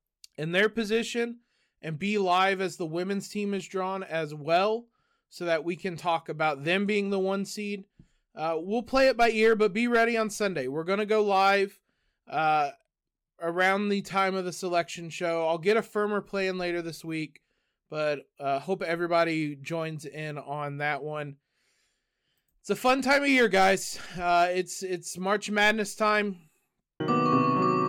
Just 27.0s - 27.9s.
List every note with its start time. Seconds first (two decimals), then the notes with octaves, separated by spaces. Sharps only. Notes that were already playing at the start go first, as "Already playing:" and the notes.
Already playing: C3 D#3 F#3
27.08 B3 D6
27.26 C#6
27.32 C3
27.44 C#6
27.56 F#3
27.62 D6